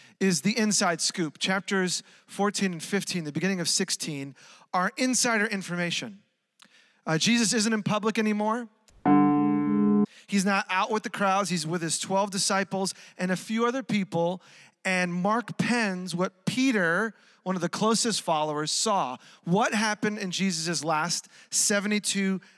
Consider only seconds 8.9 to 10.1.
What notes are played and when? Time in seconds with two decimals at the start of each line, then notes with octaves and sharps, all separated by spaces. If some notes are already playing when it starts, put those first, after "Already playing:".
9.05 D3 G3
9.36 G#3
9.67 G#3